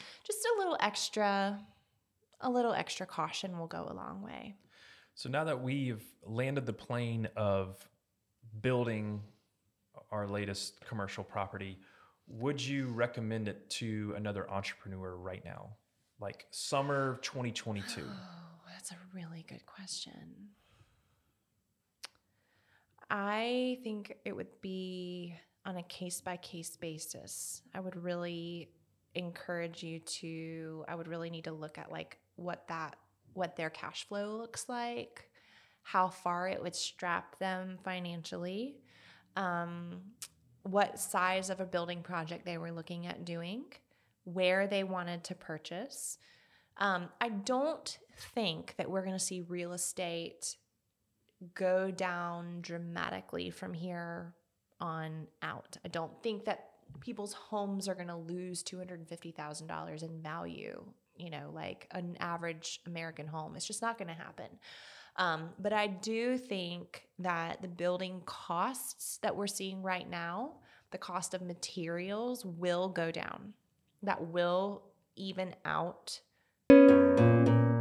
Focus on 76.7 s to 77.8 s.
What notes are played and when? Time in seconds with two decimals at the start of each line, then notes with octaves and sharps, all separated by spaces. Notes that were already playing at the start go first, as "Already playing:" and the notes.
Already playing: B3 C#4
76.88 F#2
77.17 A#2
77.46 A#2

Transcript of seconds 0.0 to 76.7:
Just a little extra a little extra caution will go a long way. So now that we've landed the plane of building our latest commercial property, would you recommend it to another entrepreneur right now? Like summer 2022? Oh, that's a really good question. I think it would be on a case by case basis. I would really encourage you to I would really need to look at like what that what their cash flow looks like, how far it would strap them financially, um, what size of a building project they were looking at doing, where they wanted to purchase. Um, I don't think that we're going to see real estate go down dramatically from here on out. I don't think that people's homes are going to lose $250,000 in value, you know, like an average American home. It's just not going to happen. Um, but I do think that the building costs that we're seeing right now, the cost of materials will go down. That will even out